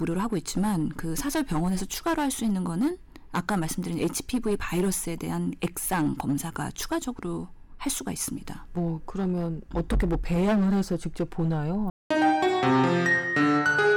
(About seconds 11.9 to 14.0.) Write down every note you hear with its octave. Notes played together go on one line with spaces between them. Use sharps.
D#4
G5
F#4
C3
F3
A#6
D3
F#6
G#4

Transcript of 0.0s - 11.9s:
무료로 하고 있지만 그 사설 병원에서 추가로 할수 있는 거는 아까 말씀드린 HPV 바이러스에 대한 액상 검사가 추가적으로 할 수가 있습니다. 뭐 그러면 어떻게 뭐 배양을 해서 직접 보나요?